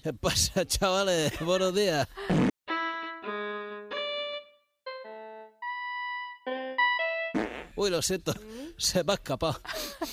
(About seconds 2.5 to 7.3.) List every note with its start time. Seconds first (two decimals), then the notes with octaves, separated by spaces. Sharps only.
2.68 E4
3.23 G#3
3.91 D5
4.86 C5
5.04 A3
5.63 B5
6.46 C4
6.78 B5
6.99 E5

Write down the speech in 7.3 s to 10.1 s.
Uy, lo siento. Se me ha escapado.